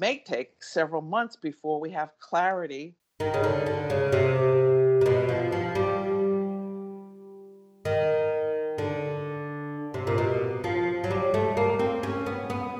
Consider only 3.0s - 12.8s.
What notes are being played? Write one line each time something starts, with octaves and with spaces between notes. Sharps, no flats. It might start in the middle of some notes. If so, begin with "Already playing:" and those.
D#3
C#3
D3
D3
C#3
C3
C3
B2
F3
F3
G3
D#3
D3
C3
A#2
B2
F3
F#3
G3
A3
A#3
C4
C#4
B3
B3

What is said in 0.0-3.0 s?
may take several months before we have clarity